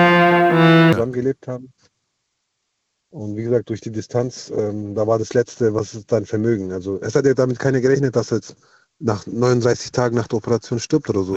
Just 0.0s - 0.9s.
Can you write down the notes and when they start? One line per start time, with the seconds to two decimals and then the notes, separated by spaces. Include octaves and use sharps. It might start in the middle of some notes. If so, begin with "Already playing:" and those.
Already playing: F3
0.52 E3